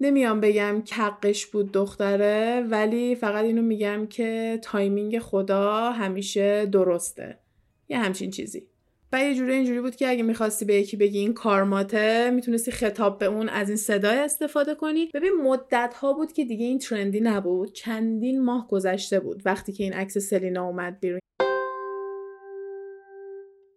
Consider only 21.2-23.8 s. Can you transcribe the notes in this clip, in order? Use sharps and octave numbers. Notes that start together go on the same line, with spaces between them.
G4 C5